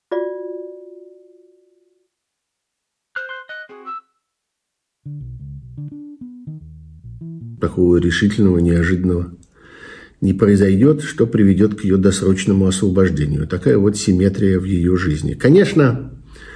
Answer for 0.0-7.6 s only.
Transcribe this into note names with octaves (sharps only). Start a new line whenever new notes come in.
F4 F#4 D5
C5 F6 F#6
C6 F#6
D#5 F#6
C4 F#4 G#4
E6
D3
B1
C#2
B1
D3
D4
B3
D#3
D#2
A#1
E3
A#2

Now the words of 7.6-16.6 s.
такого решительного, неожиданного не произойдет, что приведет к ее досрочному освобождению. Такая вот симметрия в ее жизни. Конечно,